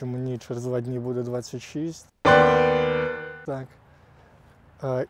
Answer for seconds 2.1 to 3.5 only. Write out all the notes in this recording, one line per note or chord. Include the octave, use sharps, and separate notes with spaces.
D#2 B3 D5 G5 C6 F#6